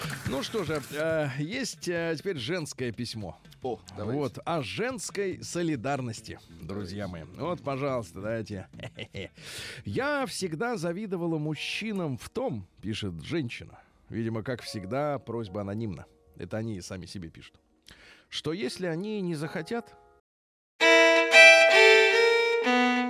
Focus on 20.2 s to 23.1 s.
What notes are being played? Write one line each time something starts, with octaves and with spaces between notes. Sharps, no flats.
E4 A#4
E5 G5
G4 A4
A#4
B3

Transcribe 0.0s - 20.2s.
Ну что же, э, есть э, теперь женское письмо. О, давайте. Вот, о женской солидарности, друзья мои. Вот, пожалуйста, дайте. Хе-хе-хе. Я всегда завидовала мужчинам в том, пишет женщина. Видимо, как всегда, просьба анонимна. Это они сами себе пишут. Что если они не захотят,